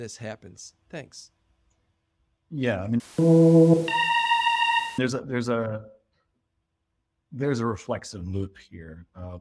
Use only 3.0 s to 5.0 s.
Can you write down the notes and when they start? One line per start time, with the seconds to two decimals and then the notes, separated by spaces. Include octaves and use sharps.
3.18 E3
3.88 A#5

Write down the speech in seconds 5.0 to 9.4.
there's a there's a there's a reflexive loop here. Uh,